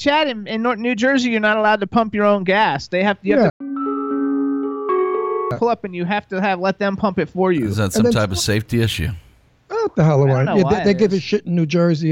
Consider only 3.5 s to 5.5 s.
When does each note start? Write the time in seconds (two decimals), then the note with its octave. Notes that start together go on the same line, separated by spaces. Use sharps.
3.60 C#4
3.76 E6
3.86 G#4 D#6
4.11 C#4
4.38 G#4
4.63 G#4
4.89 F#4 C#6
5.14 A4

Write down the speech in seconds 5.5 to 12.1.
to pull up and you have to have let them pump it for you. Is that some then- type of safety issue? Oh, what the hell am I I? Yeah, why they, they give a shit in New Jersey